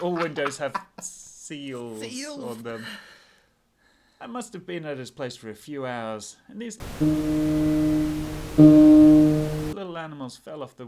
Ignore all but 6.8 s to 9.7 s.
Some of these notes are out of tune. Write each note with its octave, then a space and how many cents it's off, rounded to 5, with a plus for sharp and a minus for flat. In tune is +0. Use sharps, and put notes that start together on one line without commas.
D#3 -25
D#3 -30